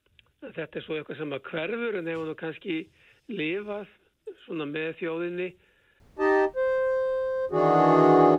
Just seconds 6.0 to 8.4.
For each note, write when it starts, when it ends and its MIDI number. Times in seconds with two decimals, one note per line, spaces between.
6.19 6.45 63
6.19 6.45 67
6.19 6.45 75
6.19 6.45 81
6.56 7.45 72
7.51 8.34 51
7.51 8.34 52
7.51 8.34 62
7.51 8.34 66
7.51 8.34 68